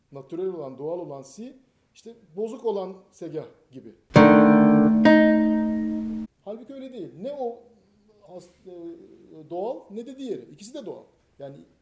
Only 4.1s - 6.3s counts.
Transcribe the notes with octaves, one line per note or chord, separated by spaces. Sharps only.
D3 D#3 A3
D#4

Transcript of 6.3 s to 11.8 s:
Halbuki öyle değil. Ne o e, doğal ne de diğeri. İkisi de doğal. Yani